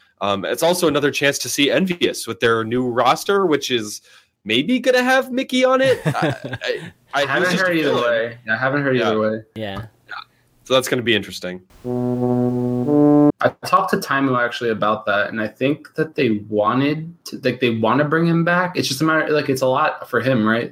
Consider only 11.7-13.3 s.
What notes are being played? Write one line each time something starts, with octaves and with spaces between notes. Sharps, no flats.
B2
B2
B2
D3